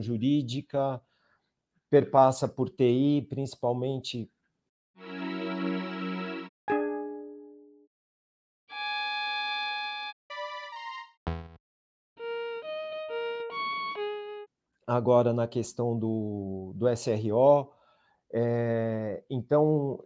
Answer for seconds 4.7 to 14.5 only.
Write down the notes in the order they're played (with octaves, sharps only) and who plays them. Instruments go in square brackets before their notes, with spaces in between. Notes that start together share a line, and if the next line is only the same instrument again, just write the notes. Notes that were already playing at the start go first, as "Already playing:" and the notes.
[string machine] F#3 C#4 E4 A#4 E6
[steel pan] D4 G#4 G#5
[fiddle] G#5 D6
[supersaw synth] D5 B5
A#5 C6
[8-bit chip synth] E2
[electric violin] A#4
D#5
A#4
C#6
G#4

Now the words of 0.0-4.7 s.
jurídica, perpassa por TI, principalmente